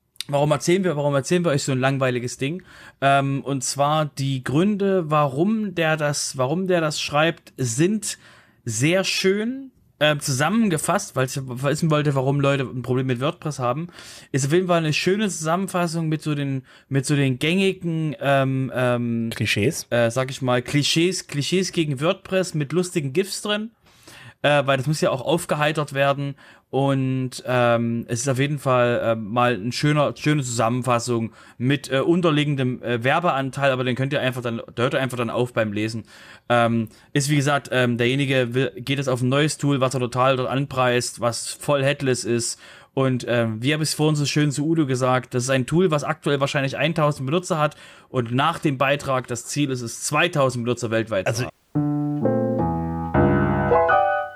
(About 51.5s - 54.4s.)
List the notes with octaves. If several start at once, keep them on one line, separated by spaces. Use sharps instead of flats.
D3
A#2 A3 C4
E2
C#2 G2
B4 E5 G#5 B5 C6
D5 F#5 G5 D6 D#6 F#6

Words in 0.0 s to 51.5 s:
Warum erzählen wir, warum erzählen wir euch so ein langweiliges Ding? Ähm, und zwar die Gründe, warum der das, warum der das schreibt, sind sehr schön äh, zusammengefasst, weil ich wissen wollte, warum Leute ein Problem mit WordPress haben, ist auf jeden Fall eine schöne Zusammenfassung mit so den mit so den gängigen ähm, ähm, Klischees, äh, sag ich mal Klischees, Klischees gegen WordPress mit lustigen GIFs drin, äh, weil das muss ja auch aufgeheitert werden Und ähm, es ist auf jeden Fall äh, mal ein schöner, schöne Zusammenfassung mit äh, unterliegendem äh, Werbeanteil, aber den könnt ihr einfach dann, da hört ihr einfach dann auf beim Lesen. Ähm, ist wie gesagt, ähm, derjenige will, geht es auf ein neues Tool, was er total dort anpreist, was voll headless ist und ähm, wie habe ich es vorhin so schön zu Udo gesagt, das ist ein Tool, was aktuell wahrscheinlich 1000 Benutzer hat und nach dem Beitrag das Ziel ist es, 2000 Benutzer weltweit also zu haben.